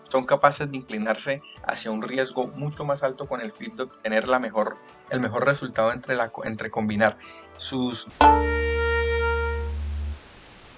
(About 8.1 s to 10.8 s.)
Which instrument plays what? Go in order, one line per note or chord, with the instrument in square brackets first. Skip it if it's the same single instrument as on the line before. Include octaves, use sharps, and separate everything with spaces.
[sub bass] D2 [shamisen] D4 A4 [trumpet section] A#4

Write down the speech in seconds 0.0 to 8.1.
son capaces de inclinarse hacia un riesgo mucho más alto con el fin de obtener la mejor, el mejor resultado entre, la, entre combinar sus